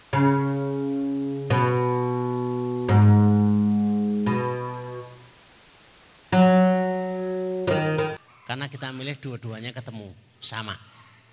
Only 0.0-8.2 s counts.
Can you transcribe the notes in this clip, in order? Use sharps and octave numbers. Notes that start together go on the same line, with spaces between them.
C#3
B2
G#2
B2
F#3
F#3
D#3
D#3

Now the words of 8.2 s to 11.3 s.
Karena kita milih dua-duanya ketemu, sama.